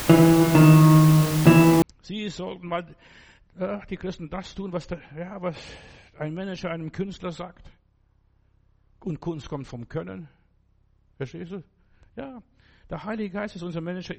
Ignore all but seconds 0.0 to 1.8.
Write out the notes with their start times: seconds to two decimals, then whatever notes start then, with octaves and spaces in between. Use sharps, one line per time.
0.09 E3
0.55 D#3
1.47 E3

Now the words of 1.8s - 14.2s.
Sie sollten mal, äh, die Christen, das tun, was, der, ja, was ein Manager einem Künstler sagt. Und Kunst kommt vom Können. Verstehst du? Ja. Der Heilige Geist ist unser Manager.